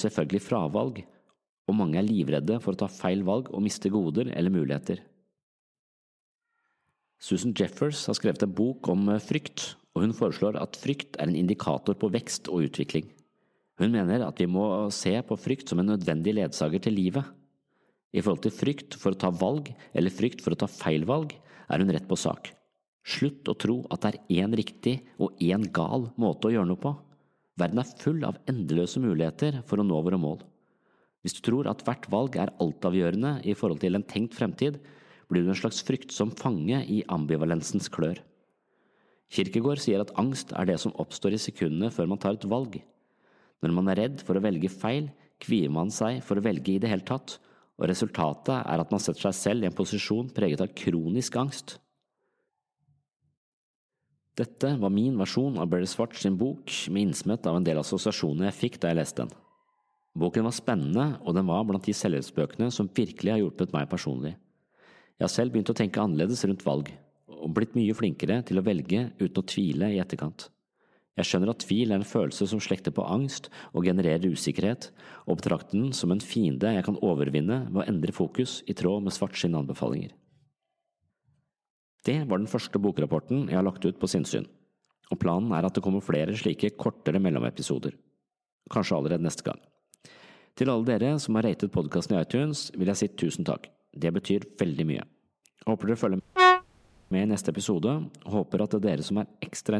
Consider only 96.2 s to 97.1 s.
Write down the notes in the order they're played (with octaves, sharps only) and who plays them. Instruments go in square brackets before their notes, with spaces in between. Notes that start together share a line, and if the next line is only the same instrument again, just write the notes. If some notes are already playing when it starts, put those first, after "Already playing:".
[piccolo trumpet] F#4